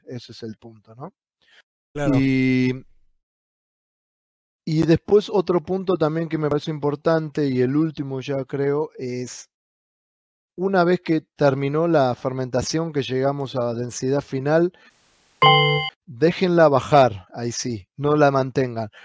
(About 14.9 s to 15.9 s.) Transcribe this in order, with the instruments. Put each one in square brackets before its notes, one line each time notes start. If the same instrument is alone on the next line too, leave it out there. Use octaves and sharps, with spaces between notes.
[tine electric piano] D3 A4 B4 [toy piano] G5 C6 [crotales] C7 F#7 G7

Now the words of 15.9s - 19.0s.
déjenla bajar, ahí sí, no la mantengan.